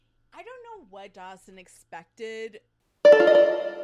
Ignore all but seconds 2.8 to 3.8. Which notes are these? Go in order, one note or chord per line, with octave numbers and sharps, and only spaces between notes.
D5
A4
F4
D#5
D5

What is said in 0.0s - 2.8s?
I don't know what Dawson expected,